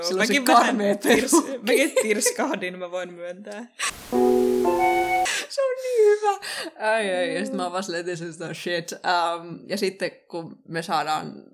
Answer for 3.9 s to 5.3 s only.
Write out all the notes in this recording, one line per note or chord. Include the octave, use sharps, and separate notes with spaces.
B3 F#4 G#4
F4 C5 A5
F#5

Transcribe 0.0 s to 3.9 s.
silloin se Mäkin vähän karmea tirs, mäkin tirskahdin, mä voin myöntää.